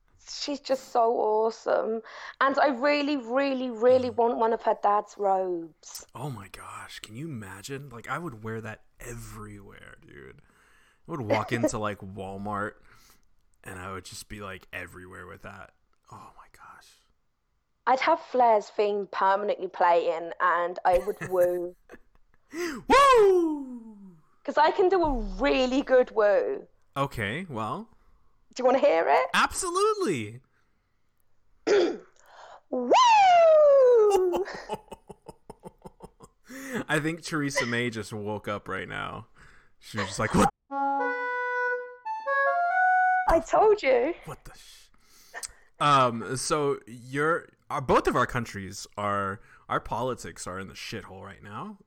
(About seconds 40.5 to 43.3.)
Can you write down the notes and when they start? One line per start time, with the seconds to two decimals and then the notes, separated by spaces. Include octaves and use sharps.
40.71 C#4
40.99 B4
42.06 A5
42.27 C#5
42.46 F5
42.70 F#5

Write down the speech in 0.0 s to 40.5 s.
she's just so awesome. And I really, really, really mm. want one of her dad's robes. oh my gosh, can you imagine? Like I would wear that everywhere, dude. I would walk into like Walmart and I would just be like everywhere with that. Oh my gosh. I'd have Flair's theme permanently playing and I would woo. Woo! Because I can do a really good woo. Okay, well, Do you want to hear it? absolutely. Woo! I think Theresa May just woke up right now. She was just like, "What?